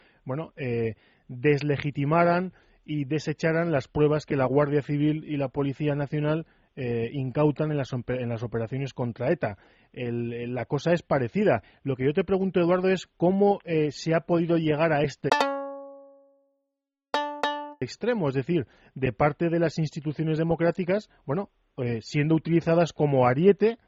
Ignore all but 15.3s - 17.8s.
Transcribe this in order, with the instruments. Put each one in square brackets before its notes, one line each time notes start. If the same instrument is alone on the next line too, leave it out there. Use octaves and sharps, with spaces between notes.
[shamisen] D4
C#4
D4
D4